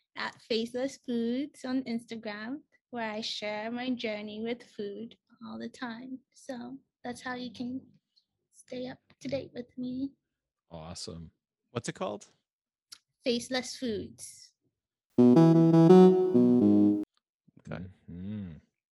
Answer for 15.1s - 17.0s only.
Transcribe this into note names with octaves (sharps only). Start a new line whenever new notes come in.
B2
E3
E3
E3
F#3
B2
G#2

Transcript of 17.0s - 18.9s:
Okay. Mhm.